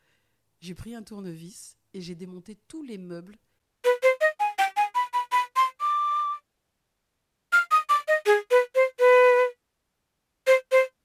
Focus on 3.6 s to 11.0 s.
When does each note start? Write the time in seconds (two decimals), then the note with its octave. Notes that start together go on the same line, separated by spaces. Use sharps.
3.85 B4
4.03 C5
4.21 D#5
4.40 G#5
4.58 G5
4.77 G#5
4.95 B5
5.14 B5
5.32 B5
5.56 C6
5.81 D6
7.53 F6
7.71 D#6
7.89 D6
8.08 D#5
8.26 G#4
8.51 B4
8.75 C5
9.00 B4
10.47 C5
10.72 C5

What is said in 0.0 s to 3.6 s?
J'ai pris un tournevis et j'ai démonté tous les meubles